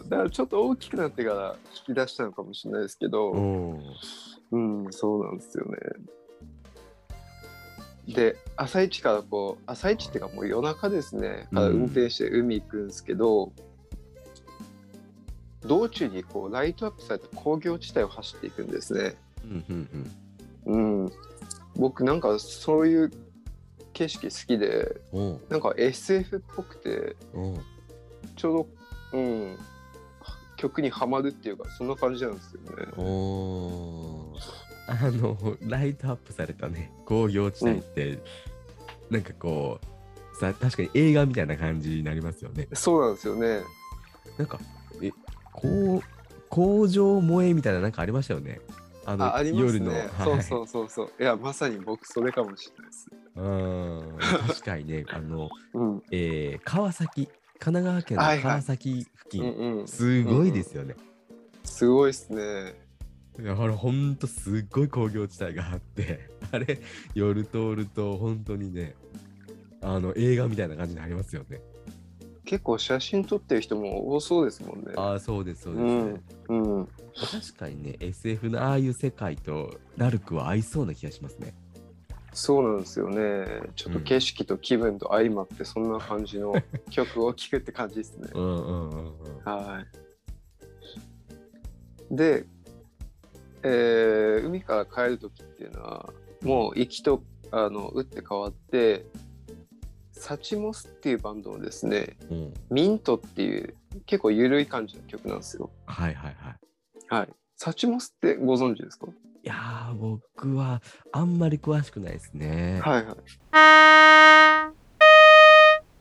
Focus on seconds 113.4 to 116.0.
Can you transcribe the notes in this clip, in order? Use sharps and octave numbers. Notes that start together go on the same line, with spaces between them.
D#4
D#5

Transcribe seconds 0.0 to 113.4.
だからちょっと大きくなってから引き出したのかもしれないですけど、うん。うん、そうなんですよね。で、朝一からこう、朝一っていうかもう夜中ですね、からうん運転して海行くんですけど、道中にこうライトアップされた工業地帯を走っていくんですね。うんうんうん。うん。僕なんかそういう 景色好きで、おうなんか SF っぽくて、おう ちょうど、うん、曲にはまるっていうか、そんな感じなんですよね。おーあの、ライトアップされたね、工業地帯って、なんかこう、さ、確かに映画みたいな感じになりますよね。そうなんですよね。なんか、え、こう、工場萌えみたいななんかありましたよね。あの、ああります夜の。ね。はいそうそうそうそう。いや、まさに僕それかもしれないです。うん。確かにね、 あの、うん。えー川崎、神奈川県のはいはい川崎付う近、んうん。すごいですよね。すごいですね。だからほんとすっごい工業地帯があって、 あれ、夜通ると本当にね、あの映画みたいな感じになりますよね。結構写真撮ってる人も多そうですもんね。ああ、そうです、そうです、うねん。うん。確かにね、SF のああいう世界とラルクは合いそうな気がしますね。そうなんですよね。ちょっと景色と気分と相まって、そんな感じの曲を聴くって感じですね。うんうんうんうん。はい。で、えー海から帰る時っていうのは、もう行きとあの打って変わって、サチモスっていうバンドのですね、うん、ミントっていう結構緩い感じの曲なんですよ。はいはいはい。はい。サチモスってご存知ですか？いやー、僕はあんまり詳しくないですね。はいはい。